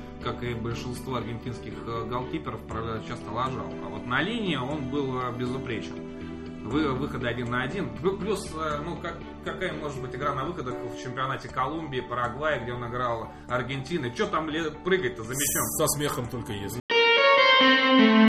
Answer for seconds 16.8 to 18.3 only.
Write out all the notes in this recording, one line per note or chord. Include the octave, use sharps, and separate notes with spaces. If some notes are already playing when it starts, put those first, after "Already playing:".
A#4
C#5
C5
C4
A3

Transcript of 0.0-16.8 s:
как и большинство аргентинских э, голкиперов, часто лажал. А вот на линии он был э, безупречен. Вы, выходы один на один. Плю- Плюс, э, ну, как, какая может быть игра на выходах в чемпионате Колумбии, Парагвая, где он играл Аргентины? Че там прыгать-то за мячом? Со смехом только если.